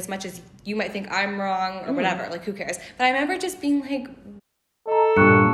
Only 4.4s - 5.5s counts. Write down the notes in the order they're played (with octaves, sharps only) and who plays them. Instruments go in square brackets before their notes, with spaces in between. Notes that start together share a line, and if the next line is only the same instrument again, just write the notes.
[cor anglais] A4 [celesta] D#5 A#5
[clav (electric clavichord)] G2 A#2 [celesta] C#6 F#6 C#7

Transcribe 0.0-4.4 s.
as much as you might think I'm wrong Mm. or whatever, like who cares? But I remember just being like.